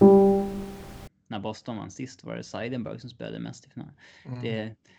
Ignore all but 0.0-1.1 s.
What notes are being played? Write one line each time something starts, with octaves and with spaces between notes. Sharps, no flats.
G3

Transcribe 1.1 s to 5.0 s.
när Boston vann sist var det Seidenberg som spelade mest i finalen. Mm. Det,